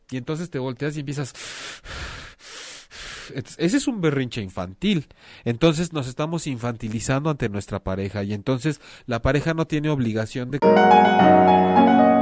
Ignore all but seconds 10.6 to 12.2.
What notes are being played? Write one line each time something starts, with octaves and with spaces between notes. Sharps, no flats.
G#2 F#3 D#4 A#4
F#5
G#5
F#5
F#2 F#3 D#4 F#5
G#5
A#2 A#3 C#4 G#5
F#5
D#5